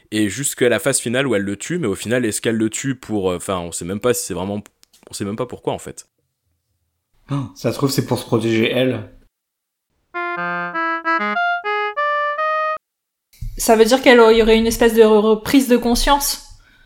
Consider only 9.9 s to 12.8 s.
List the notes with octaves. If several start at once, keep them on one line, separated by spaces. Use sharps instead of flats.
F4
F3
E4
E4
G#3
F5
G#4
D5
D#5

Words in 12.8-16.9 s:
Ça veut dire qu'il y aurait une espèce de reprise de conscience?